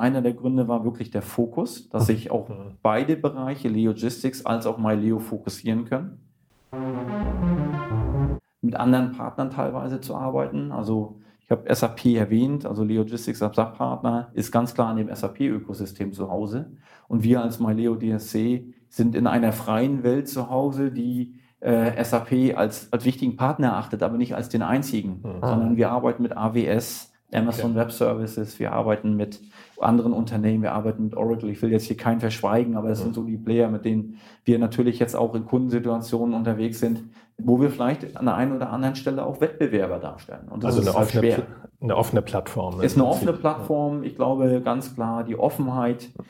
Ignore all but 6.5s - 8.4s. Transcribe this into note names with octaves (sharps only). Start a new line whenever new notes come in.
C3
B2
G#3
B1
F3
D3
F4
A2
C2
C#3
B1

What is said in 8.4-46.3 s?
mit anderen Partnern teilweise zu arbeiten. Also ich habe SAP erwähnt, also Leogistics als Partner ist ganz klar in dem SAP-Ökosystem zu Hause. Und wir als MyLeo DSC sind in einer freien Welt zu Hause, die äh, SAP als, als wichtigen Partner erachtet, aber nicht als den einzigen, mhm. sondern wir arbeiten mit AWS, Amazon okay. Web Services, wir arbeiten mit anderen Unternehmen, wir arbeiten mit Oracle. Ich will jetzt hier keinen verschweigen, aber es mhm. sind so die Player, mit denen wir natürlich jetzt auch in Kundensituationen unterwegs sind, wo wir vielleicht an der einen oder anderen Stelle auch Wettbewerber darstellen. Und das also ist eine, halt offene, schwer. eine offene Plattform. Ist eine offene Plattform. Ich glaube ganz klar, die Offenheit